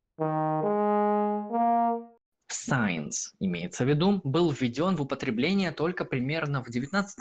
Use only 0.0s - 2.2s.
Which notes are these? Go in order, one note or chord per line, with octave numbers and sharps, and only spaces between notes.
D#3
G#3
A#3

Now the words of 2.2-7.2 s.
science имеется в виду, был введен в употребление только примерно в XIX